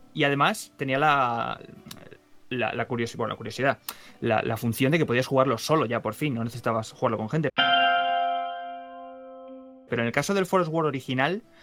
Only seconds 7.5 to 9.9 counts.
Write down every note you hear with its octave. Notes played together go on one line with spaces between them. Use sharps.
C4 F5 G5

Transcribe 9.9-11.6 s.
Pero en el caso del Forest World original,